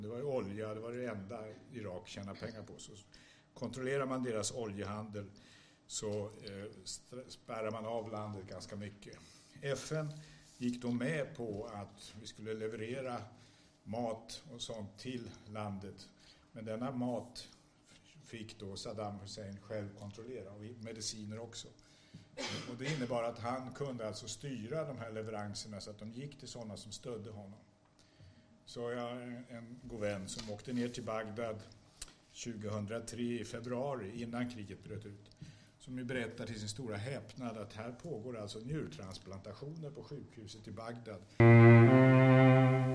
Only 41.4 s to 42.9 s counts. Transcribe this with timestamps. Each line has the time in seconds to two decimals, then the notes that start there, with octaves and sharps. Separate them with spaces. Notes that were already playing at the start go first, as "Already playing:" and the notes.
Already playing: A#2
41.89 C3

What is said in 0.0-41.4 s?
Det var olja, det var det enda Irak tjänade pengar på. Så kontrollerar man deras oljehandel så eh, spärrar man av landet ganska mycket. FN gick då med på att vi skulle leverera mat och sånt till landet. Men denna mat fick då Saddam Hussein själv kontrollera och mediciner också. Och det innebar att han kunde alltså styra de här leveranserna så att de gick till sådana som stödde honom. Så jag har en god vän som åkte ner till Bagdad 2003 i februari innan kriget bröt ut. som ju berättar till sin stora häpnad att här pågår alltså njurtransplantationer på sjukhuset i Bagdad